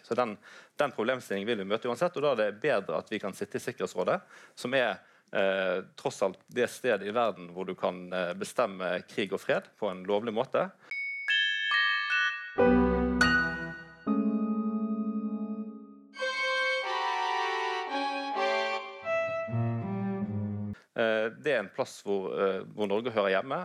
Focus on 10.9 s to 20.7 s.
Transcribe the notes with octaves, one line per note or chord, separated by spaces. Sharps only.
C#7
G#6 A6 E7 G7
D6 A#6
F#6 E7
C2 F#3 B3 G4 B4
E3 D#6 F#6 A#6 F7
G#3 A3 C#4 D#6
C5 C#6 G6 C#7
F#4 G4 A4 A#5 B5
C#4 G5 G#5
A3 G4 C#5 C6 D6
E5
A#2
G3
G#2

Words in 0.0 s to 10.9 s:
Så Den, den problemstillingen vil vi møte uansett, og da er det bedre at vi kan sitte i Sikkerhetsrådet, som er eh, tross alt det stedet i verden hvor du kan bestemme krig og fred på en lovlig måte.